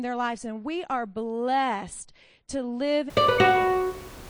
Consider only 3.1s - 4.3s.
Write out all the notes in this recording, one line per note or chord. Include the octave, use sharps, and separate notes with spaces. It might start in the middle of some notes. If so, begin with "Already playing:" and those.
D5
B4
F#4